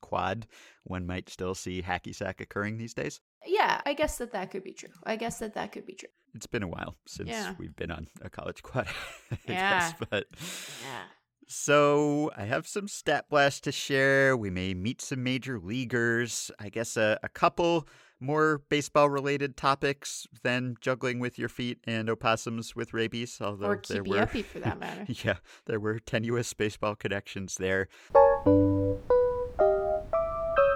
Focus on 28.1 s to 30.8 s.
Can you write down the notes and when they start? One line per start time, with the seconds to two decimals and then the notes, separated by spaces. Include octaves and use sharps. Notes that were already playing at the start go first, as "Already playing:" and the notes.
28.15 A#4 C#5 G#5 A5
28.46 G2 D4 B4
29.10 B4
29.59 G4 D#5 F5
30.13 E5 D6
30.56 C#5 D#6 E6 G6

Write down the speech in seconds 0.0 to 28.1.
quad, one might still see hacky sack occurring these days. Yeah, I guess that that could be true. I guess that that could be true. It's been a while since yeah. we've been on a college quad. yeah. Guess, but yeah. So, I have some stat blasts to share. We may meet some major leaguers. I guess a, a couple more baseball related topics than juggling with your feet and opossums with rabies. Although or there were, for that matter. yeah, there were tenuous baseball connections there.